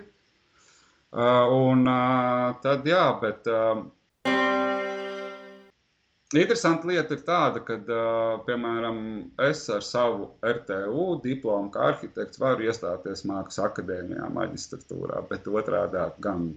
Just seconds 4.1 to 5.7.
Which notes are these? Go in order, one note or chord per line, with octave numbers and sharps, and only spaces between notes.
G3 C4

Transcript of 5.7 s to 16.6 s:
Interesanta lieta ir tāda, ka, piemēram, es ar savu RTU diplomu kā arhitekts varu iestāties Mākslas akadēmijā, maģistratūrā, bet otrādi gan